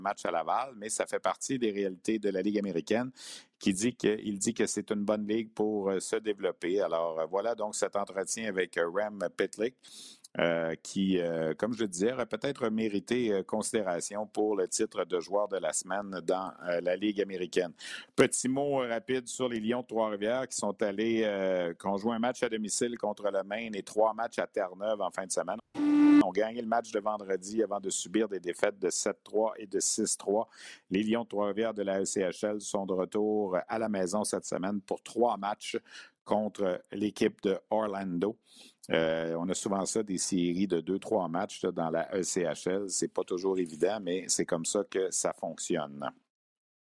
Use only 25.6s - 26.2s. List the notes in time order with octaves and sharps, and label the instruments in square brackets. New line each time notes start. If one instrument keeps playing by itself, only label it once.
[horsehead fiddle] D4